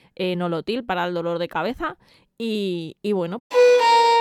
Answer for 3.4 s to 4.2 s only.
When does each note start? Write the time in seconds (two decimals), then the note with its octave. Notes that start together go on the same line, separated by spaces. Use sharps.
3.53 B4
3.83 A#4